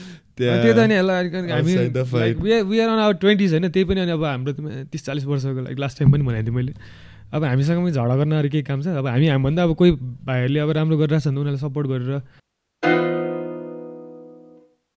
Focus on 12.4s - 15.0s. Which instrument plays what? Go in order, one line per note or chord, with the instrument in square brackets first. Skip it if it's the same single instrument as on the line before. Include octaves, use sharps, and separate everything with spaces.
[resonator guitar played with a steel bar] E3 B3 D#4 F4 B4 C5